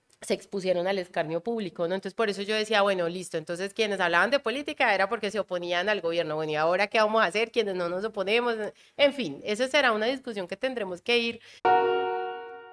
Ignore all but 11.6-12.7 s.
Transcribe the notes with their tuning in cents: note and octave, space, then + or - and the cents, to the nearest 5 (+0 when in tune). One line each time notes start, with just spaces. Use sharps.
F#4 +0 A#4 +0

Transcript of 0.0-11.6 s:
se expusieron al escarnio público, ¿no? Entonces, por eso yo decía, bueno, listo, entonces quienes hablaban de política era porque se oponían al gobierno, bueno, ¿y ahora qué vamos a hacer? Quienes no nos oponemos, en fin, esa será una discusión que tendremos que ir